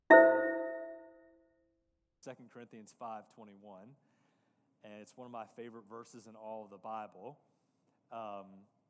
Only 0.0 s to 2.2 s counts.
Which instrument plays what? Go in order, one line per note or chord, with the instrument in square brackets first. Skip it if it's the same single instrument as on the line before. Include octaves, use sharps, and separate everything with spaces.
[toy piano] E4 A4 C5 E5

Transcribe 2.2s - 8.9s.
2 Corinthians 5.21. And it's one of my favorite verses in all of the Bible. Um,